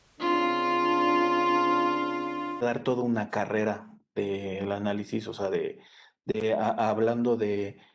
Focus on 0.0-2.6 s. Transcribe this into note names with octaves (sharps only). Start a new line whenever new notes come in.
C#3 C4 D4 F4